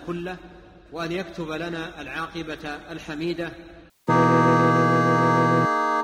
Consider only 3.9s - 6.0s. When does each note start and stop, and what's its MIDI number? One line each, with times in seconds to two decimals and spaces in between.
4.08 5.65 47
4.08 5.65 52
4.08 6.00 58
4.08 6.00 63
4.08 6.00 68